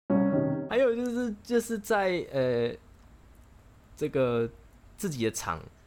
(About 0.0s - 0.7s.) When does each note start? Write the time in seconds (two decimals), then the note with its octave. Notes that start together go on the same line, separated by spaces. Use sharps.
0.10 C2 C#4
0.32 C3 D#3 C#4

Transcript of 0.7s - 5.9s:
还有就是就是在呃这个自己的场